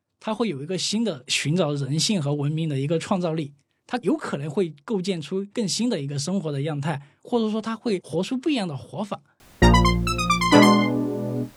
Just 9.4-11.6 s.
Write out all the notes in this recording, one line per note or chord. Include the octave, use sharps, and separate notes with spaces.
A#1 A#2 F3 A#5
B5
C6
E6
D#6
D6
C6
B2 G#3 B3 D4 B5
C6